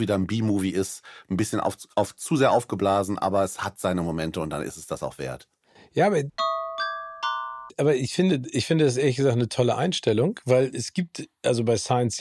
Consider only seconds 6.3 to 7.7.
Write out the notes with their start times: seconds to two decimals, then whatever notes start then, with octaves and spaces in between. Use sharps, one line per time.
6.38 E5 C#6 D#6
6.78 D6 G6 G#6
7.23 A#5 C6 D6 F#6